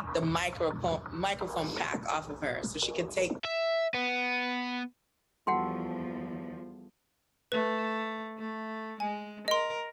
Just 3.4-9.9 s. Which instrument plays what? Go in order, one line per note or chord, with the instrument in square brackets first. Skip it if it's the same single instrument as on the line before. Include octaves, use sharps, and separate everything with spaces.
[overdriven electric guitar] E5
B3
[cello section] E2 F3 [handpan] G3 F#4 A4 [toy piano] F#5 G5 C6
[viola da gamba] A3 [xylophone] B4
[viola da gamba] A3
[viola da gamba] G#3 [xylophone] G#5
[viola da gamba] A#4 [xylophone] D#5 C6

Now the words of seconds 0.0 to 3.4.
the microphone microphone pack off of her so she could take